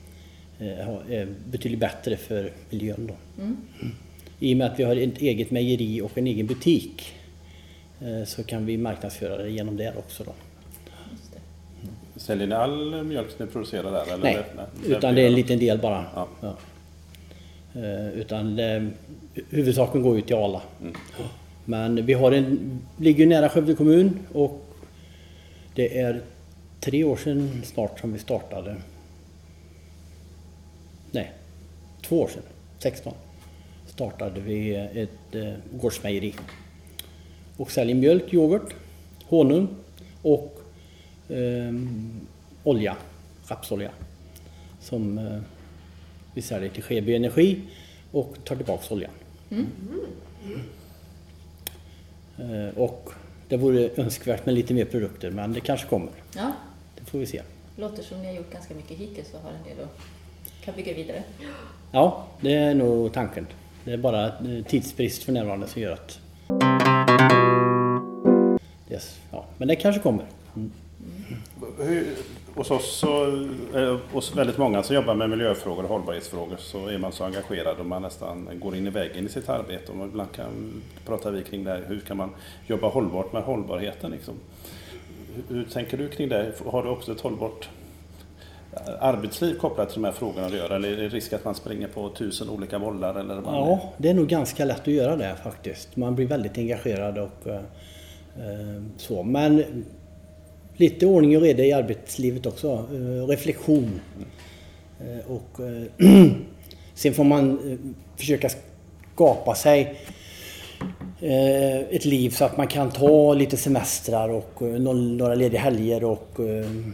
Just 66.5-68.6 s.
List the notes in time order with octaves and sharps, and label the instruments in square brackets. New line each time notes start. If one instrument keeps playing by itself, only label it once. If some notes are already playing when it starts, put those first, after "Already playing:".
Already playing: [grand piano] G3 C4 G4 B4
[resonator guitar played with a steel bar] C3
B2
C3
B2
C3
[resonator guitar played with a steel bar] B2 [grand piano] G3 B3 F4
[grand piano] G3 B3 F4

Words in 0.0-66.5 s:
eh, är betydligt bättre för miljön. Då. Mm. I och med att vi har ett eget mejeri och en egen butik så kan vi marknadsföra det genom det också. Då. Mm. Säljer ni all mjölk ni producerar där? Eller? Nej, Nej utan det är en liten del bara. Ja. Ja. Utan huvudsaken går ut till Arla. Mm. Men vi har en, ligger nära Skövde kommun och det är tre år sedan snart som vi startade. Nej, två år sedan 16 startade vi ett eh, gårdsmejeri. Och säljer mjölk, yoghurt, honung och eh, olja, rapsolja. Som eh, vi säljer till Skeby Energi och tar tillbaks oljan. Mm. Mm och det vore önskvärt med lite mer produkter men det kanske kommer. Ja. Det får vi se. Låter som ni har gjort ganska mycket hittills och har en del att kan bygga vidare. Ja, det är nog tanken. Det är bara eh, tidsbrist för närvarande som gör att